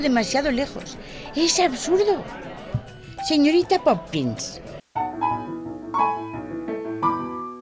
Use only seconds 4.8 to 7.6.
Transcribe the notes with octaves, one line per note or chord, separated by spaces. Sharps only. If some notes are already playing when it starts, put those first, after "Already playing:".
B1 F#5 A5
A2
G#5 B5
B1
E3
B1
A2
C#6
A3 G#5 B5
A2
B1
E3
A3
A2
E2 B5 D6
B2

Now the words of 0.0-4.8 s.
demasiado lejos. Es absurdo. Señorita Poppins,